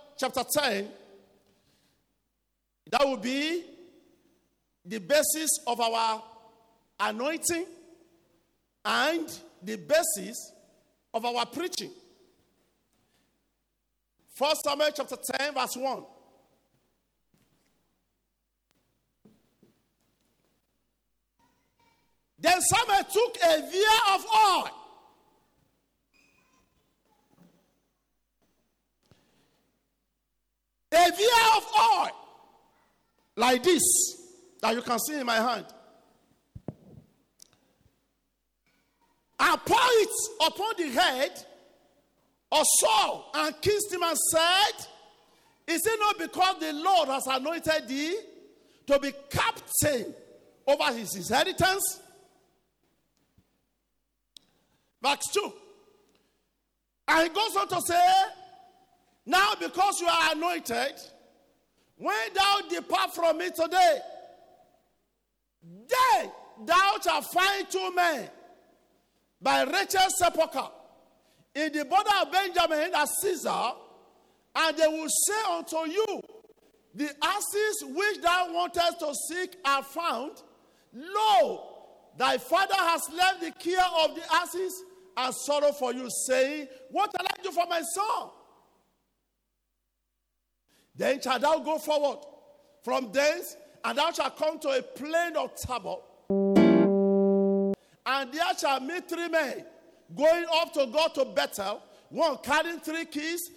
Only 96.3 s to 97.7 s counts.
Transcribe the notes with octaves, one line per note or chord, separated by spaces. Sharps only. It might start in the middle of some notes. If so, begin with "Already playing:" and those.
Already playing: G3
F3 A#3 C#4 E4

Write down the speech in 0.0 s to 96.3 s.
chapter 10. That will be the basis of our anointing and the basis of our preaching. 1 Samuel chapter 10, verse 1. Then Samuel took a vial of oil. A vial of oil. Like this. That you can see in my hand. And pour it upon the head of Saul and kissed him and said, Is it not because the Lord has anointed thee to be captain over his inheritance? Verse 2. And he goes on to say, Now because you are anointed, when thou depart from me today, then thou shalt find two men by Rachel's sepulchre in the border of Benjamin as Zelzah, and they will say unto you, The asses which thou wantest to seek are found. Lo, thy father has left the care of the asses and sorrow for you, saying, What shall I do for my son? Then shalt thou go forward from thence, and thou shalt come to a plain of Tabor,